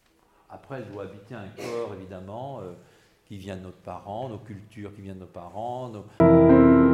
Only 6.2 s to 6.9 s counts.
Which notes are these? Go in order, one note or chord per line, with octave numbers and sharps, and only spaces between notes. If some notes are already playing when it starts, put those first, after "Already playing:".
Already playing: F2 C3 E3 E4 A#4
C4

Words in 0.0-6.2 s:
Après, elle doit habiter un corps, évidemment, euh, qui vient de nos parents, nos cultures qui viennent de nos parents, nos